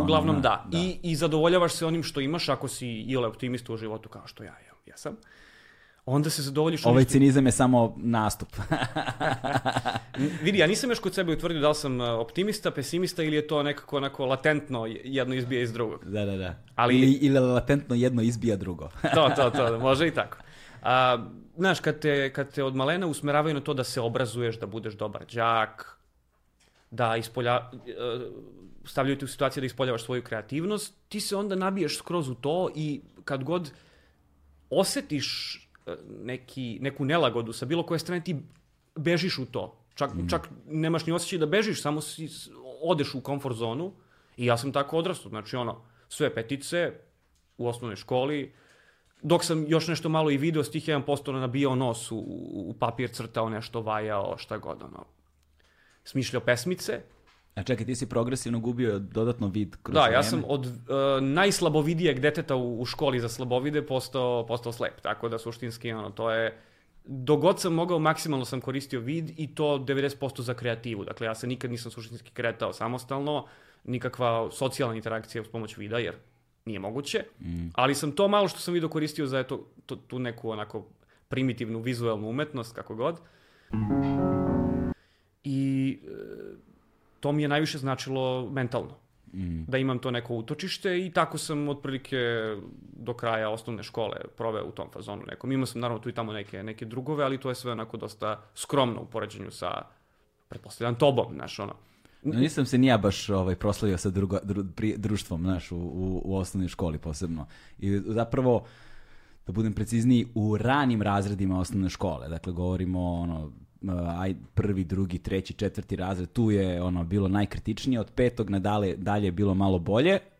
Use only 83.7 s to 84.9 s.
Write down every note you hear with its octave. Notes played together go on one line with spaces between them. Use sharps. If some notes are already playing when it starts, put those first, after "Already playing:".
A2
G#2
G2 C#3
F#3
G2
E2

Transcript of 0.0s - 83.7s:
Uglavnom ona, da. da. I, I zadovoljavaš se onim što imaš ako si ili optimista u životu kao što ja, ja, ja sam. Uh, onda se zadovoljiš... Ovaj cinizam je samo nastup. Vidi, ja nisam još kod sebe utvrdio da li sam uh, optimista, pesimista ili je to nekako onako latentno jedno izbija iz drugog. Da, da, da. Ali... Ili, ili latentno jedno izbija drugo. to, to, to, može i tako. A, znaš, kad te, kad te od malena usmeravaju na to da se obrazuješ, da budeš dobar đak, da ispolja, uh, stavljaju te u situaciju da ispoljavaš svoju kreativnost, ti se onda nabiješ skroz u to i kad god osetiš neki, neku nelagodu sa bilo koje strane, ti bežiš u to. Čak, mm. čak nemaš ni osjećaj da bežiš, samo si, odeš u komfort zonu i ja sam tako odrastao. Znači, ono, sve petice u osnovnoj školi, dok sam još nešto malo i video s tih 1% nabijao nos u, u papir, crtao nešto, vajao, šta god, ono, smišljao pesmice, A čekaj, ti si progresivno gubio dodatno vid kroz Da, ja sam od uh, najslabovidijeg deteta u, u školi za slabovide postao, postao slep, tako da suštinski ono, to je dogod sam mogao, maksimalno sam koristio vid i to 90% za kreativu. Dakle, ja se nikad nisam suštinski kretao samostalno, nikakva socijalna interakcija uz pomoć vida, jer nije moguće, mm. ali sam to malo što sam video koristio za eto, to, tu neku onako primitivnu vizualnu umetnost, kako god.